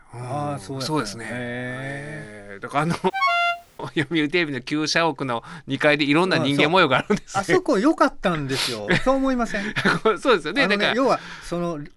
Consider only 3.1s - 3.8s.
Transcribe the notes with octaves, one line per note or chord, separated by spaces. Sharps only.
G5
C#6
F5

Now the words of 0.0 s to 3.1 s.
んあーそうそうですね。へえーだからあの、